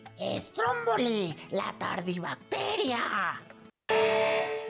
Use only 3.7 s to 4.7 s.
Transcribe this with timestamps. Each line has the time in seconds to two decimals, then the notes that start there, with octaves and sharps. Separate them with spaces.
3.90 A4 D5 E5 A#5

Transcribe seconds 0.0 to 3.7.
¡Stromboli! ¡La tardibacteria!